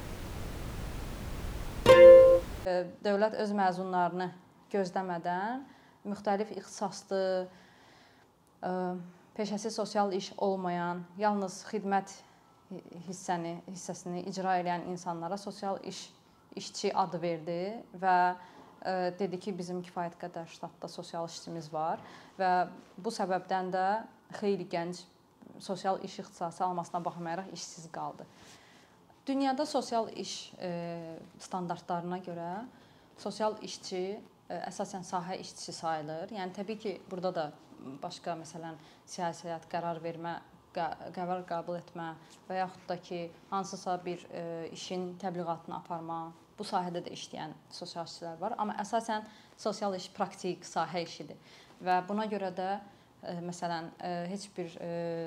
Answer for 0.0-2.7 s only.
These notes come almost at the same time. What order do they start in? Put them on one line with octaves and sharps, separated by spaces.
A#4 C5 F4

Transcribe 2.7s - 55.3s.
dövlət öz məzunlarını gözləmədən müxtəlif ixtisaslı peşəsi sosial iş olmayan, yalnız xidmət hissəni hissəsini icra edən insanlara sosial iş işçi adı verdi və dedi ki, bizim kifayət qədər ştatda sosial işçimiz var və bu səbəbdən də xeyli gənc sosial iş ixtisası almasına baxmayaraq işsiz qaldı. Dünyada sosial iş standartlarına görə sosial işçi əsasən sahə işçisi sayılır. Yəni təbii ki, burada da başqa məsələn siyasət, qərar vermə, qərar qəbul etmə və yaxud da ki, hansısa bir işin təbliğatını aparma, bu sahədə də işləyən sosial işçilər var, amma əsasən sosial iş praktik sahə işidir. Və buna görə də e, məsələn e, heç bir e,